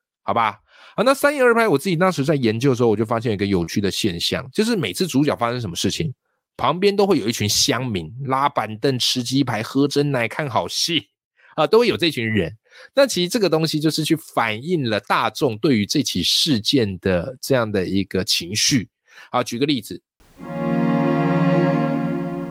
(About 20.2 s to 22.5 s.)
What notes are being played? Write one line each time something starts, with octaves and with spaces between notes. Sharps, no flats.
D#3 F3 A#3 C#4 F4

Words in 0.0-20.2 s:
好吧？啊，那三言二拍，我自己当时在研究的时候，我就发现一个有趣的现象，就是每次主角发生什么事情，旁边都会有一群乡民拉板凳、吃鸡排、喝真奶、看好戏啊，都会有这群人。那其实这个东西就是去反映了大众对于这起事件的这样的一个情绪。好，举个例子，